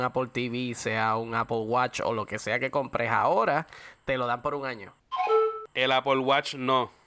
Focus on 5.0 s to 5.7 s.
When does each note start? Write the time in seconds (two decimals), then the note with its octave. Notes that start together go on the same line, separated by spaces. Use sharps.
5.12 C6
5.17 F#5
5.23 G#5
5.28 A4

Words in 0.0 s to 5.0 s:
Apple TV, sea un Apple Watch o lo que sea que compres ahora, te lo dan por un año.